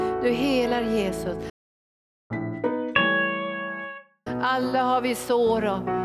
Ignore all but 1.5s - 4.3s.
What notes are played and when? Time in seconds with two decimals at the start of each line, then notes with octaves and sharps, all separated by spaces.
2.30 A#1 A2 B6
2.64 B3 D#4 B4
2.96 E3 G3 A3 C#5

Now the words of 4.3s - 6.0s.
Alla har vi sår och